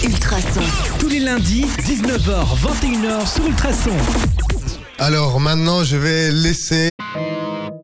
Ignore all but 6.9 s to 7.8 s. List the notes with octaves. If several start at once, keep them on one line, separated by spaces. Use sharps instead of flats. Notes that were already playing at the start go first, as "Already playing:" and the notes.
C5 F#5
G#2 D#3 E3 B4 D#5 C6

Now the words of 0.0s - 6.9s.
Ultrason. Tous les lundis, 19h, 21h sur Ultrason. Alors maintenant, je vais laisser